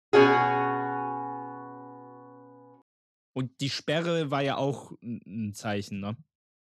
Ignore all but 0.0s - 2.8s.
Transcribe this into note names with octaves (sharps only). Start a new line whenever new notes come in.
B2 C#4 F#4 G#4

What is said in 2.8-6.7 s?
Und die Sperre war ja auch ein Zeichen, ne?